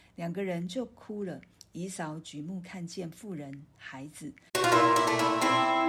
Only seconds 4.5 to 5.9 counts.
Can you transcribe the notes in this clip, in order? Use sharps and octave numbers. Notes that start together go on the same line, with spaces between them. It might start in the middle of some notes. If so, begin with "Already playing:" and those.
F#4
F4
A#2 E4
E4
A3
E4
C4 E4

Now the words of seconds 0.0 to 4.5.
两个人就哭了。姨嫂举目看见妇人、孩子，